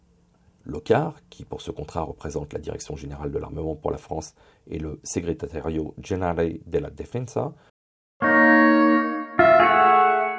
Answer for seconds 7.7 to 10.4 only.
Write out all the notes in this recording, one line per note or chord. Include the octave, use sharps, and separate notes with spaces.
A#3 D#4 C#5
F4 E5
A3 G#4 E5 F#5